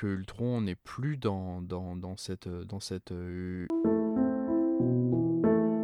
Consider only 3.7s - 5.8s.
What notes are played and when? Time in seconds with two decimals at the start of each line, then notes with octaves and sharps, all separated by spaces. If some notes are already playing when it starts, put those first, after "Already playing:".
Already playing: E4
3.84 A3
4.16 C4
4.48 E4
4.80 B2
5.12 E3
5.44 A3